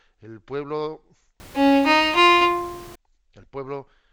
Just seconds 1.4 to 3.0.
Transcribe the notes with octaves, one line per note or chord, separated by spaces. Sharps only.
C#4
D#4
F4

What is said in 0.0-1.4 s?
el pueblo,